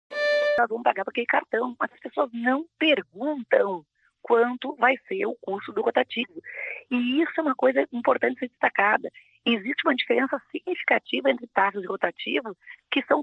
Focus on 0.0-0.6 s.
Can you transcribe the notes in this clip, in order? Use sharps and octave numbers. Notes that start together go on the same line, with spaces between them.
D5